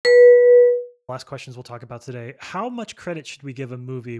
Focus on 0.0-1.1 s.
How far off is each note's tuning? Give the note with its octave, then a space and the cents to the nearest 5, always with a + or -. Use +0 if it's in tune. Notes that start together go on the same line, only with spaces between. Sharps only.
B4 -20